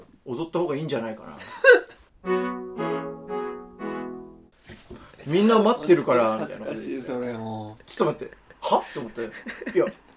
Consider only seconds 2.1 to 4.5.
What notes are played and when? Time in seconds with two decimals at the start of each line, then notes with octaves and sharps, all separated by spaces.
2.26 F#3 B3 F#4
2.77 E3 A#3 C#4 G#4
3.28 F#3 B3 G#4
3.79 E3 G#3 B3 F#4